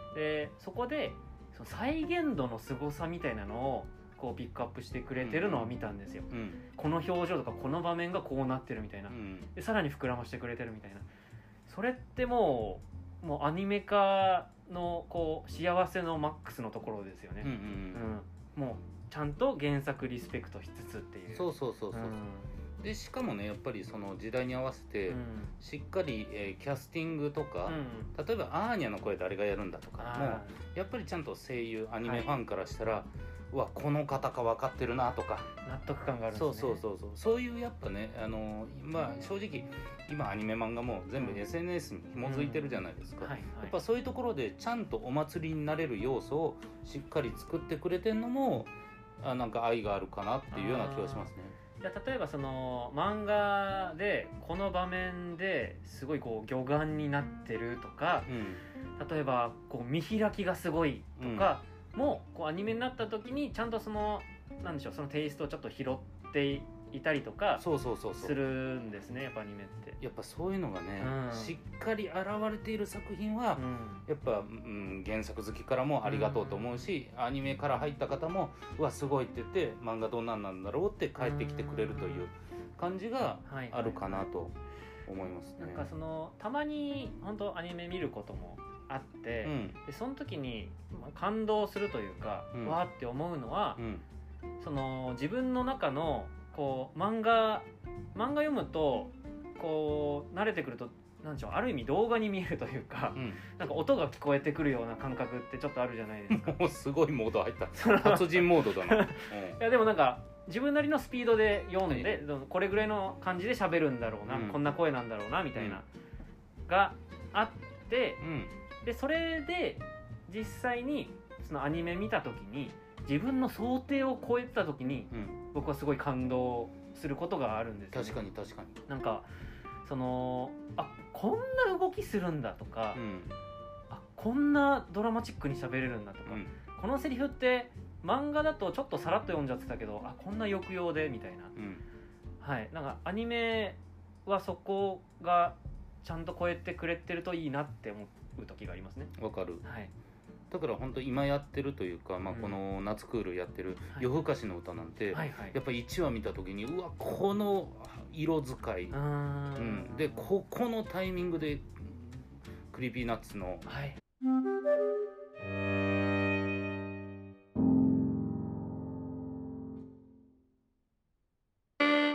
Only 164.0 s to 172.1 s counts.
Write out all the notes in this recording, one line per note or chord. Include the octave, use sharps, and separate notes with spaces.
C4
G4
D5
G#4
G2 D#5
C2 F2 A2 D#3
D4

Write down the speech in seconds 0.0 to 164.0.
でそこでその再現度の凄さみたいなのをこうピックアップしてくれてるのを見たんですよ、うん。この表情とかこの場面がこうなってるみたいな。うん。でさらに膨らましてくれてるみたいな。それってもうもうアニメ化のこう幸せのマックスのところですよね、うんうんうん。もうちゃんと原作リスペクトしつつっていう。そうそうそうそう、んでしかもねやっぱりその時代に合わせて、うん。しっかり、えーキャスティングとか、うん。例えばアーニャの声誰がやるんだとかもあやっぱりちゃんと声優アニメファンからしたら、うわこの方か分かってるなとか、ー納得感があるね。そうそうそうそう。そういうやっぱねあのまあ正直 今アニメ漫画も全部 SNS に紐づいてるじゃないですか、はいはい。やっぱそういうところでちゃんとお祭りになれる要素をしっかり作ってくれてんのもあなんか愛があるかなっていうような気がしますね。じゃあ例えばその漫画でこの場面ですごいこう魚眼になってるとかうん。例えばこう見開きがすごいとかも、こうアニメになった時にちゃんとそのなんでしょうそのテイストをちょっと拾っていたりとかそうそうそうそう。するんですねやっぱアニメって。やっぱそういうのがね、うん。しっかり現れている作品は、うん。やっぱ、うん、原作好きからもありがとうと思うし、アニメから入った方もうわすごいって言って漫画どんなんなんだろうって帰ってきてくれるという感じがはい。あるかなと思いますね。なんかそのたまに本当アニメ見ることもあって、うん。でその時にまあ感動するというか、うん。わーって思うのはう、ん。その自分の中のこう漫画漫画読むとこう慣れてくるとなんでしょうある意味動画に見えるというか、うん。なんか音が聞こえてくるような感覚ってちょっとあるじゃないですか。もうすごいモード入った。達人モードだな、 いやでもなんか自分なりのスピードで読んで、はい。これぐらいの感じで喋るんだろうな、うん。こんな声なんだろうなみたいな、があってうんうん。でそれで実際にそのアニメ見た時に自分の想定を超えてた時にうん、僕はすごい感動することがあるんですよ、ね、確かに確かに、なんかそのあこんな動きするんだとか、うん。あこんなドラマチックに喋れるんだとか、うん。このセリフって漫画だとちょっとさらっと読んじゃってたけどあこんな抑揚でみたいな。うん、はい。なんかアニメはそこがちゃんと超えてくれてるといいなって思う時がありますね。わかる。はいだから本当今やってるというか、まあ、うん。この夏クールやってるはい。夜更かしの歌なんて、はいはい。やっぱり1話見た時にうわこの 色使い、うん。ん、でここのタイミングで Creepy Nuts のはい。